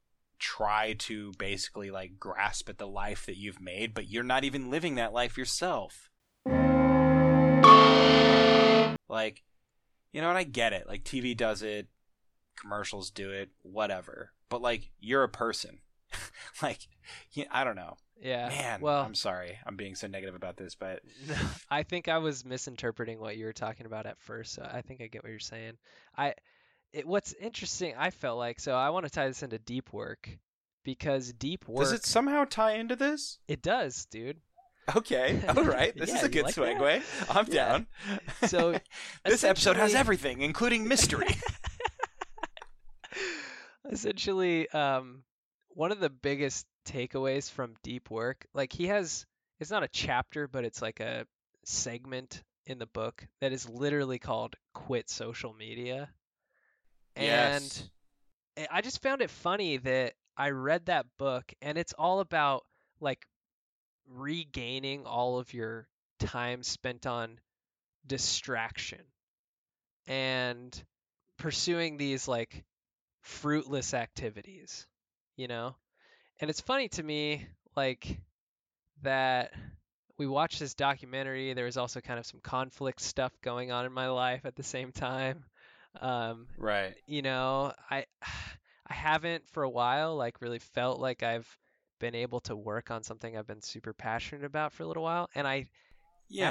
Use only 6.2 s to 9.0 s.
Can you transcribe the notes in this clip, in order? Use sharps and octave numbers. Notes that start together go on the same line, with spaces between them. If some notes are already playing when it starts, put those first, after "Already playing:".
D#2 C4
A#3 A4 C#6